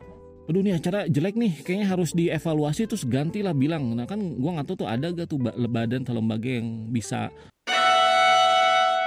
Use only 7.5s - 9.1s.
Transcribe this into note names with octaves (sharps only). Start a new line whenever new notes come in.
E5 F#5